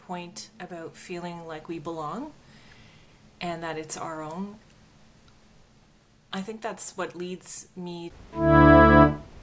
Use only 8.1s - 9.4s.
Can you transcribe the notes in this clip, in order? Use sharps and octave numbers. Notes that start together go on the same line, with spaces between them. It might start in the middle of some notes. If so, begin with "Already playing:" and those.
D2 D3 E4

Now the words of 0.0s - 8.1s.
point about feeling like we belong and that it's our own. I think that's what leads me